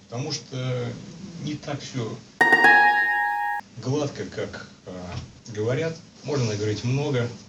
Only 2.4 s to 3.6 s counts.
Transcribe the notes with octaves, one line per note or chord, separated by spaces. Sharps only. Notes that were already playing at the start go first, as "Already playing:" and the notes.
A#5
A#5
G#5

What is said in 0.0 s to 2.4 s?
Потому что не так все